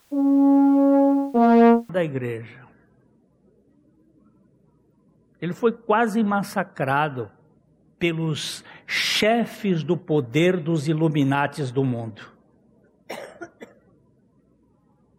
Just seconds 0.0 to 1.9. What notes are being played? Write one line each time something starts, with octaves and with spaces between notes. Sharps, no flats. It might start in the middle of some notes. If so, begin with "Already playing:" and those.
C#4
A#3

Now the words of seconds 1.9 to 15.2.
da igreja. Ele foi quase massacrado pelos chefes do poder dos Illuminates do mundo.